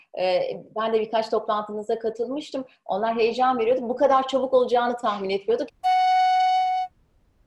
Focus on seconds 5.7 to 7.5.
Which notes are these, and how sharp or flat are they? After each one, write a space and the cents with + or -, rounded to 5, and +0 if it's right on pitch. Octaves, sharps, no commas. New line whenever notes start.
F#5 +5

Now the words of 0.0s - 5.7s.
E, ben de birkaç toplantınıza katılmıştım. Onlar heyecan veriyordu. Bu kadar çabuk olacağını tahmin etmiyorduk.